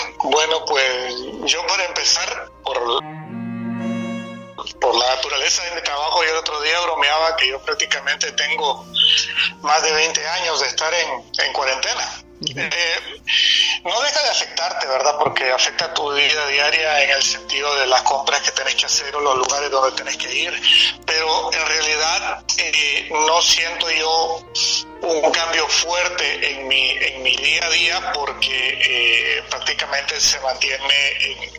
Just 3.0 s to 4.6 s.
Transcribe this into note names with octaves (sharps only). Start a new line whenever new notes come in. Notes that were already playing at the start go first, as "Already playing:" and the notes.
Already playing: D#3
A#2 F#3 A#3
C#5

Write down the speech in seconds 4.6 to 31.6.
por, la naturaleza de mi trabajo, yo el otro día bromeaba que yo prácticamente tengo más de 20 años de estar en, en cuarentena. Eh, no deja de afectarte, ¿verdad? Porque afecta tu vida diaria en el sentido de las compras que tenés que hacer o los lugares donde tenés que ir, pero en realidad eh, no siento yo un cambio fuerte en mi, en mi día a día porque eh, prácticamente se mantiene